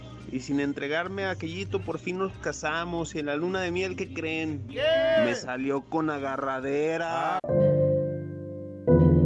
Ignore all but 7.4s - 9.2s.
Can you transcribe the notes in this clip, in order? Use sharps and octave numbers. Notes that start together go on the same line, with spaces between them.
D5
G2 D3 F3 C5
E2 D3 F3 B4